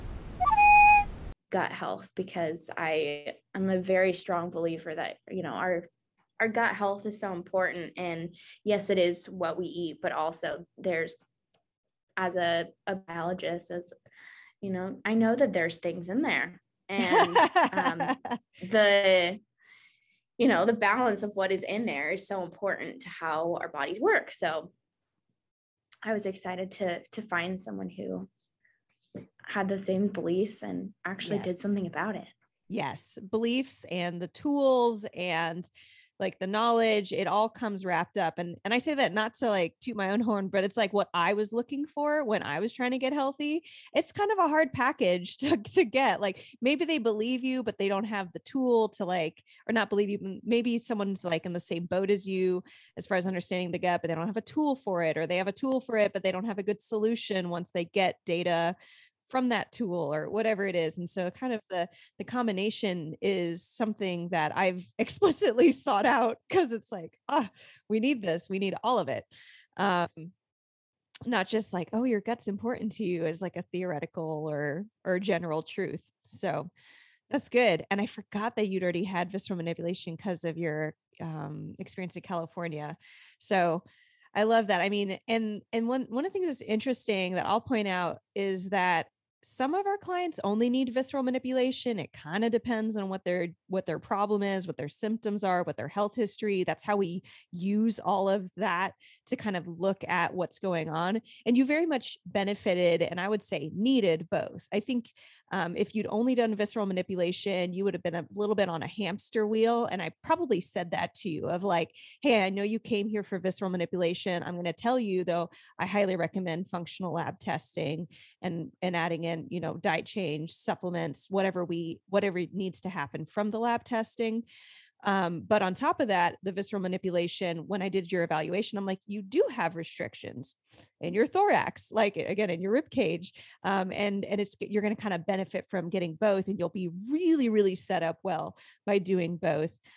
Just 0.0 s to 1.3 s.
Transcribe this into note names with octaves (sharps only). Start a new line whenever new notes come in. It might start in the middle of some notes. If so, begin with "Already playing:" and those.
F#5
D6
A5
G#5